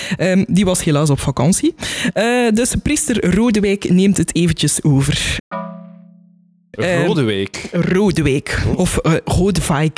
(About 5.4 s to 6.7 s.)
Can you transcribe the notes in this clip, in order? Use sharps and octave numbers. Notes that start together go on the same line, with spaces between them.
F3 G#3 C#5 E5 B5 D6